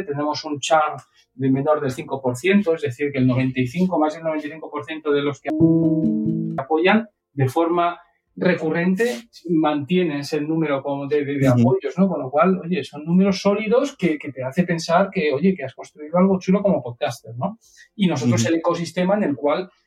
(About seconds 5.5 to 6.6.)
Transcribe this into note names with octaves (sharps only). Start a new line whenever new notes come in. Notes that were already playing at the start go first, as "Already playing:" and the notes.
Already playing: D#4
E3
D#4
A3
E3